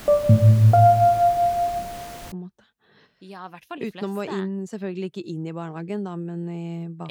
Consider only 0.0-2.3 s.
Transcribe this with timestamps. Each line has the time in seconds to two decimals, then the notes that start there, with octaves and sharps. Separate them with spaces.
0.08 D5
0.29 A2
0.73 F5